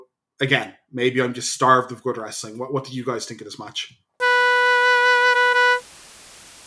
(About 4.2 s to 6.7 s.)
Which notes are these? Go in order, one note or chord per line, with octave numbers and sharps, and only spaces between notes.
B4
B4
B4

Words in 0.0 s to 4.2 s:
again, maybe I'm just starved of good wrestling. What what do you guys think of this match?